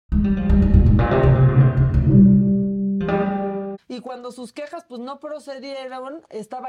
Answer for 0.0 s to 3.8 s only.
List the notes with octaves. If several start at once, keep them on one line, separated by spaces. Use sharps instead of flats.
G#3
G3
F3
G3
G3
A#2
G#2
A#2
C3
C3
A#2
G#2
D3
C3
C3
A#2
G3
F3
G3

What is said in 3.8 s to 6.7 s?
y cuando sus quejas pues no procedieron, estaba